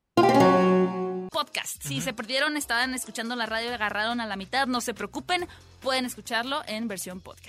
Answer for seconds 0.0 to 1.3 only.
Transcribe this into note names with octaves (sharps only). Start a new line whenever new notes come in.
F4
G4
C4
C#4
F#3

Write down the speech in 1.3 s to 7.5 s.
podcast. Si se perdieron, estaban escuchando la radio agarraron a la mitad, no se preocupen. Pueden escucharlo en versión podcast.